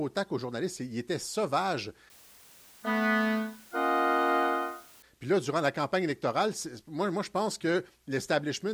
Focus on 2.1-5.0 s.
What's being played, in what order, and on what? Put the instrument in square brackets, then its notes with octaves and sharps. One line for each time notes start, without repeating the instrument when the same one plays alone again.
[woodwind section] A3 B3
A#3 C#4 F4 D#5 F5 F#5